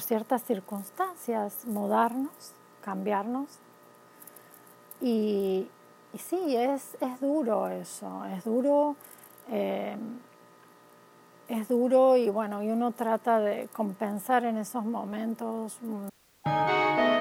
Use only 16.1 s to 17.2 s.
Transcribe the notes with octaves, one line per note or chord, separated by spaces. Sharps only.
D3 D#4 G#5
F#4 G#4 F#5 C#6
A3 B3 D#5